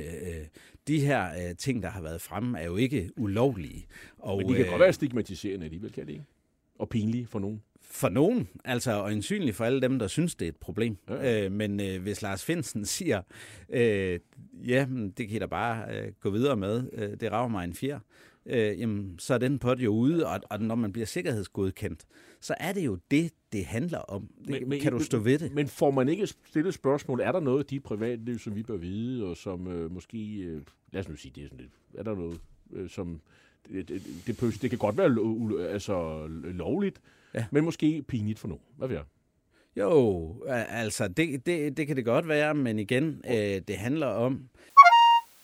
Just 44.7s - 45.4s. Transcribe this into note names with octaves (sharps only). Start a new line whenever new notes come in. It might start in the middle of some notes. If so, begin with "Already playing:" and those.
C#6
F5
A#5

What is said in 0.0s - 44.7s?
øh, de her øh, ting, der har været fremme, er jo ikke ulovlige. Og, Men de kan øh, godt være stigmatiserende alligevel, kan det ikke? Og pinlige for nogen. For nogen, altså øjensynligt for alle dem, der synes, det er et problem. Ja. Øh, men øh, hvis Lars Finsen siger, øh, ja, det kan I da bare øh, gå videre med, øh, det rager mig en fjer, øh, jamen, så er den det jo ude, og, og når man bliver sikkerhedsgodkendt, så er det jo det, det handler om. Det, men, men, kan du stå ved det? Men får man ikke stillet spørgsmål, er der noget i dit privatliv, som vi bør vide, og som øh, måske, øh, lad os nu sige det er sådan lidt, er der noget, øh, som, det, det, det, det kan godt være lo, altså, lovligt, Ja. men måske pinligt for nogen. Hvad ved jeg? Jo, altså det, det, det kan det godt være, men igen, øh, det handler om,